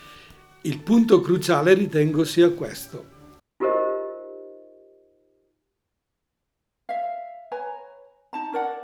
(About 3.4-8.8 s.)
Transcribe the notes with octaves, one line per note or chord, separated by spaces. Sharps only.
D#4 F4 G4 A#4 C5 D#5
E5 F5
B4 C#5 G#5 A#5
D#4 A5 A#5
C#4 A#4 D5 F#5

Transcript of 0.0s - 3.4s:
Il punto cruciale ritengo sia questo.